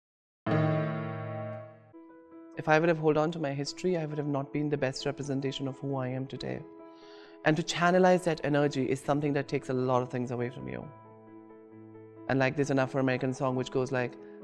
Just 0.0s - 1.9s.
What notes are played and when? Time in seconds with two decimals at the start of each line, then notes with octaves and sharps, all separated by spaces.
0.47 A2 D#3